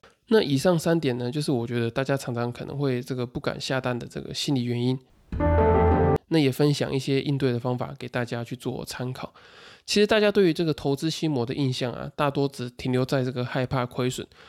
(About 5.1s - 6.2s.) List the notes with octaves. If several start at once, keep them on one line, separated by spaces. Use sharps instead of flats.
F2
E2 D4
F2 A3
E2 G4
F2 D3